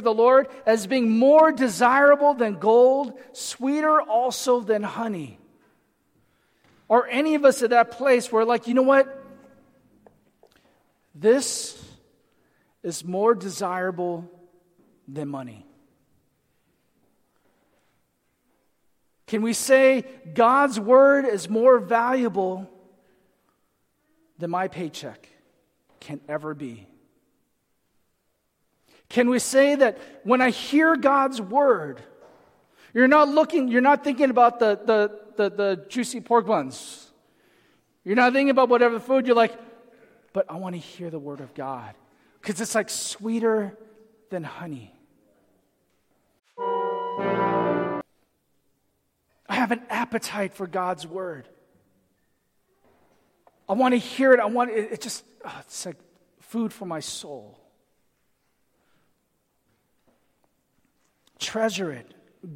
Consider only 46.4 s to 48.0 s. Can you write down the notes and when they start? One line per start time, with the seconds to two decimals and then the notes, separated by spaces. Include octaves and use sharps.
46.58 F#3 G3 A#4 B5
47.17 A#1 G3
47.61 C3 D4 F#4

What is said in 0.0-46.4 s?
the Lord as being more desirable than gold, sweeter also than honey. Are any of us at that place where, like, you know what? This is more desirable than money. Can we say God's word is more valuable than my paycheck can ever be? Can we say that when I hear God's word, you're not looking, you're not thinking about the, the, the, the juicy pork buns. You're not thinking about whatever food, you're like, but I want to hear the word of God. Because it's like sweeter than honey.